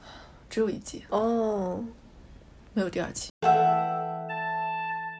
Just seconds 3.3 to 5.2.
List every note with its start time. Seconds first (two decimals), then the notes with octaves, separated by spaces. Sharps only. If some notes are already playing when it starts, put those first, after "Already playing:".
3.42 E3 A4 E5 F#5 G5
4.29 A5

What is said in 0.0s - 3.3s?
只有一季，哦。没有第二季。